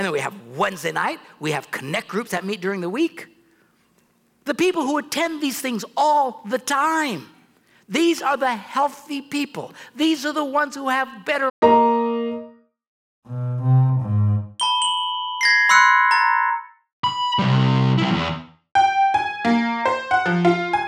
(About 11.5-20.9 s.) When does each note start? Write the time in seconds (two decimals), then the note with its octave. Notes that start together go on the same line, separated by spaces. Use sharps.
11.62 A#3 D#5 A#5
13.27 B2
13.62 C3
14.00 G#2
14.60 A5 B5 G7
14.82 F#7
15.41 G#6 A#6 C7
15.69 B5 C6 E6 F#6 C#7
16.11 A#5 A6
17.04 B5
17.39 C3 G3
17.98 G3 E4
18.10 E2
18.75 G5
19.14 G#5
19.45 A#3
19.86 C5
20.11 F#5
20.26 F3
20.45 F4
20.73 G#5